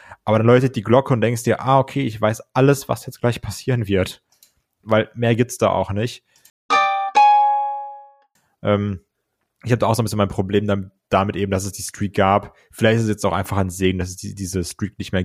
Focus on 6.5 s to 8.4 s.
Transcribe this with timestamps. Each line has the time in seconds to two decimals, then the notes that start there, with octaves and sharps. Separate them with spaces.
6.70 D5 G5 D6 D#6
7.15 C#5 G#5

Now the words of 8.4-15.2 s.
Ähm, ich habe da auch so ein bisschen mein Problem dam- damit eben, dass es die Streak gab. Vielleicht ist es jetzt auch einfach ein Segen, dass es die, diese Streak nicht mehr